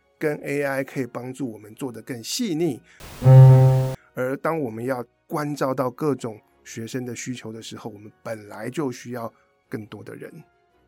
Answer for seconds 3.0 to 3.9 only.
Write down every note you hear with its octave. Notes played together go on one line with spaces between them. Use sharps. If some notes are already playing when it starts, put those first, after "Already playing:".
C3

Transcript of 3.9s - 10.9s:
而当我们要关照到各种学生的需求的时候，我们本来就需要更多的人。